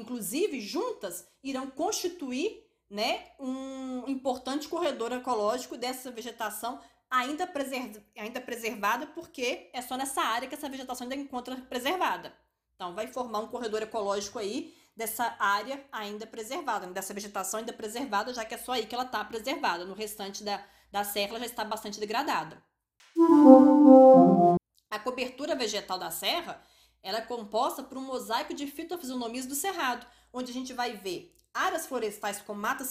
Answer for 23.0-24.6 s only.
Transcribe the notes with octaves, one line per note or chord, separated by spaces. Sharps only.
E4
D4
C4
D4
C4
F3
G3
F3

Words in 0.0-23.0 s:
inclusive juntas irão constituir né, um importante corredor ecológico dessa vegetação ainda, ainda preservada, porque é só nessa área que essa vegetação ainda encontra preservada. Então, vai formar um corredor ecológico aí dessa área ainda preservada, dessa vegetação ainda preservada, já que é só aí que ela está preservada. No restante da, da serra, ela já está bastante degradada.